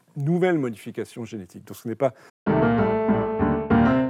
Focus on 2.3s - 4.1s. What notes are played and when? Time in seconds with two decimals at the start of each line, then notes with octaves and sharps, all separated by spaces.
2.46 C2 C3 D#3 G3 A3
2.62 A#2 A#3
2.78 A#1 A2 G3 A3
3.08 A#1 A2 G3
3.39 D#2 D3 G3
3.70 D#2 A#2 D3 G3 A#3
3.85 C3 C4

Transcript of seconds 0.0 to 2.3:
nouvelles modifications génétiques. Donc ce n'est pas,